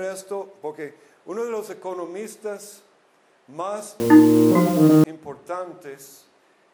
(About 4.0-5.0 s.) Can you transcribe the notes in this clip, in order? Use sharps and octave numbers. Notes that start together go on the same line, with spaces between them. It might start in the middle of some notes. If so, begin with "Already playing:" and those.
Already playing: A#2
D#4
F#3
F3 F#4
F3
D#3
D#3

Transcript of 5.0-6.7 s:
importantes